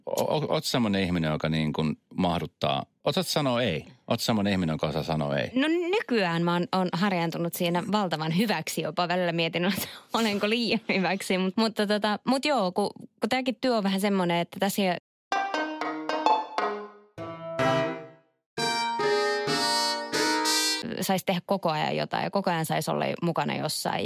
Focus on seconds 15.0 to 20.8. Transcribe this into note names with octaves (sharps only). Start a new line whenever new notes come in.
G4
D#4
D#3
D#4
A5
G#3
E3
C3 D#3 E3 E4
A#3 A#4 G5
C4 G#4 D5
A#3 D4 F#4 E5
A#3 D#4 A4 B4
G4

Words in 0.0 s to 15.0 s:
O- o- Oot semmoinen ihminen, joka niin kuin mahduttaa Osaatko sanoa ei? Oletko semmoinen ihminen, joka osaa sanoa ei? No nykyään mä oon, oon harjaantunut siinä valtavan hyväksi jopa. Välillä mietin, että olenko liian hyväksi. Mut, mutta tota, mut joo, kun, kun tämäkin työ on vähän semmoinen, että tässä